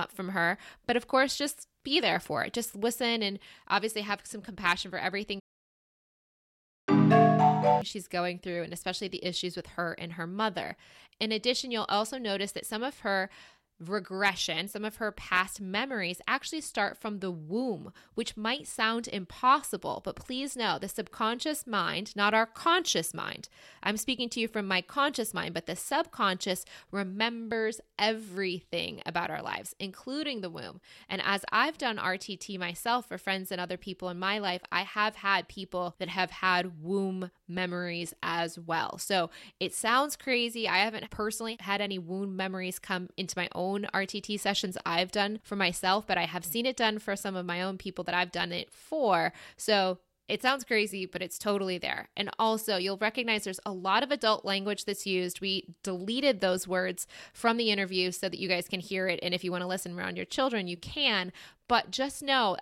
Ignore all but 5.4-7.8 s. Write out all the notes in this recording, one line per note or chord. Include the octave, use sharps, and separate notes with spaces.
B2 D#3 G#3 B3 D4 G4
A4 E5 F5 C#6 G#6
F#5 A5 A#5
B4 D5 F#5 A5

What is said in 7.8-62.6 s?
she's going through and especially the issues with her and her mother. In addition, you'll also notice that some of her regression, some of her past memories actually start from the womb, which might sound impossible, but please know the subconscious mind, not our conscious mind. I'm speaking to you from my conscious mind, but the subconscious remembers everything about our lives, including the womb. And as I've done RTT myself for friends and other people in my life, I have had people that have had womb memories as well. So it sounds crazy. I haven't personally had any womb memories come into my own own RTT sessions I've done for myself, but I have seen it done for some of my own people that I've done it for. So it sounds crazy, but it's totally there. And also, you'll recognize there's a lot of adult language that's used. We deleted those words from the interview so that you guys can hear it. And if you want to listen around your children, you can. But just know,